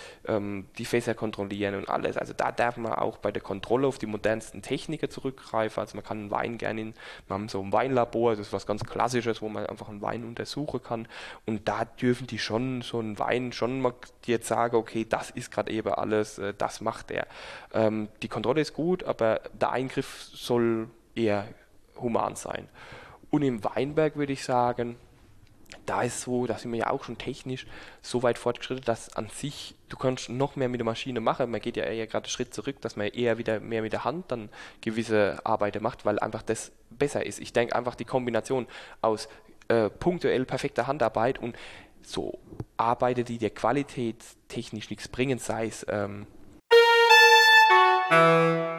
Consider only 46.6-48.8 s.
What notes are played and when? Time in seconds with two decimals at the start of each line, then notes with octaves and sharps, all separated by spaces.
46.72 A#4
47.10 A5
47.69 F#4
48.11 E3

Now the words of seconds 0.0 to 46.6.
ähm, die Fässer kontrollieren und alles. Also da darf man auch bei der Kontrolle auf die modernsten Techniken zurückgreifen. Also man kann einen Wein gerne in, wir haben so ein Weinlabor, das ist was ganz Klassisches, wo man einfach einen Wein untersuchen kann. Und da dürfen die schon so einen Wein schon mal jetzt sagen, okay, das ist gerade eben alles, äh, das macht er. Ähm, die Kontrolle ist gut, aber der Eingriff soll eher human sein. Und im Weinberg würde ich sagen, da ist so, da sind wir ja auch schon technisch so weit fortgeschritten, dass an sich, du kannst noch mehr mit der Maschine machen. Man geht ja eher gerade einen Schritt zurück, dass man eher wieder mehr mit der Hand dann gewisse Arbeiten macht, weil einfach das besser ist. Ich denke einfach die Kombination aus äh, punktuell perfekter Handarbeit und so Arbeiten, die dir qualitätstechnisch nichts bringen, sei es ähm,